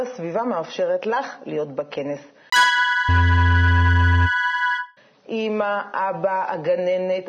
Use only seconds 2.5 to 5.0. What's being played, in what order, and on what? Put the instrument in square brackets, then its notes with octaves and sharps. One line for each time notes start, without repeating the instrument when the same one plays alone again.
[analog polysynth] B5 F#6 G#6
[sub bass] F2